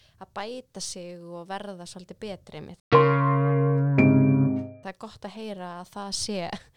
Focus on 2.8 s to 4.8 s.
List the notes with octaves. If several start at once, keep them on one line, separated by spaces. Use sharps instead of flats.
C#3 A#4 C6
G#2 C3 D7